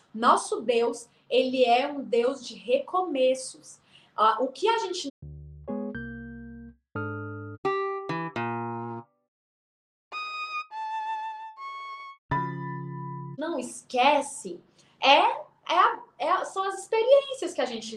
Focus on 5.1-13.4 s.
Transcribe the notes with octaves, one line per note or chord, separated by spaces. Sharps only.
D2
G#3 B3 G#4 C#5
C2 A#3 G6
G#2 D4 A4 D#6 F6
G4
E3
A#2
D#6
A5
C#6
C#3 F3 B5 A6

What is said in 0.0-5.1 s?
Nosso Deus, ele é um Deus de recomeços. Uh, o que a gente